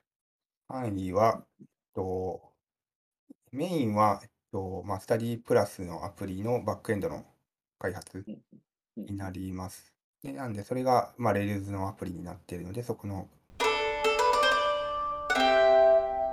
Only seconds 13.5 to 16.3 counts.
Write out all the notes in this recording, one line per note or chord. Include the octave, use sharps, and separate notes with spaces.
D4 A4 B4
A4
B4
D5
C5
D5
F#5
C4 G4 E5